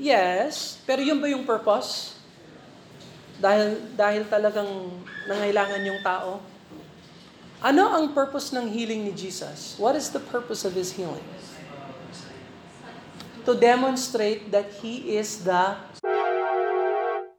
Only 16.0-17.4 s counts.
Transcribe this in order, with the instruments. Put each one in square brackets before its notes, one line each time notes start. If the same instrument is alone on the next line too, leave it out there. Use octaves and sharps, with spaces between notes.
[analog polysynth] F#4 G#4 A#4 E5 F5 G5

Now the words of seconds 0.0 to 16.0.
Yes. Pero yun ba yung purpose? Dahil, dahil talagang nangailangan yung tao? Ano ang purpose ng healing ni Jesus? What is the purpose of His healing? To demonstrate that He is the